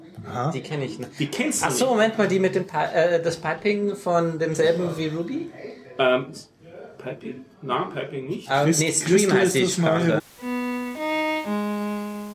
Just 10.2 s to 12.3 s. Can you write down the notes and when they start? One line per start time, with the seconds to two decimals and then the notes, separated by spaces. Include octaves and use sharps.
10.41 B3
10.98 D#4
11.49 G#3